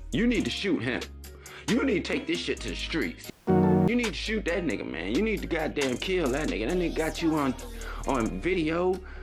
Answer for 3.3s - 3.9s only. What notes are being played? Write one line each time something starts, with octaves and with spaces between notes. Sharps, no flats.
F#2 D#3 F#3 A#3 F#4
A4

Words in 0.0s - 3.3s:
You need to shoot him. You need to take this shit to the streets.